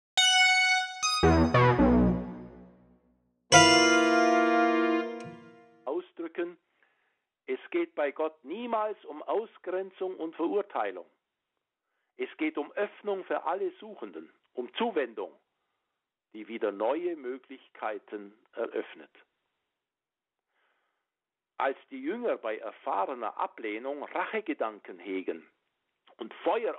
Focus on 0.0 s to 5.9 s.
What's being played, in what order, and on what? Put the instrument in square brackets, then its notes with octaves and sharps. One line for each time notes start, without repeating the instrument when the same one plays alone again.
[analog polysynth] F#5
D#6
E2
B2
B1
[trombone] A#3 [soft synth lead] E4 [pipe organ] F4 [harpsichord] B4 F5